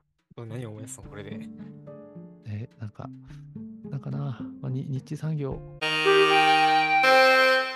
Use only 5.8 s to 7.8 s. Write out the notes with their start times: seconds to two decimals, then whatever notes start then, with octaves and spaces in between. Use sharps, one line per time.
5.82 D#3
6.05 G4
6.30 G5
7.03 C4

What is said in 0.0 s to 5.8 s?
何思い出すのこれで？え、なんか、なんかな、まあ、日地産業